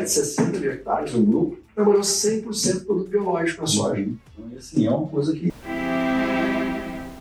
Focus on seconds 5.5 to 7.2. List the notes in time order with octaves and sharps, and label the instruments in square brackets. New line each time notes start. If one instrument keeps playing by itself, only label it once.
[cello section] F3 G#3 C4 E4 G4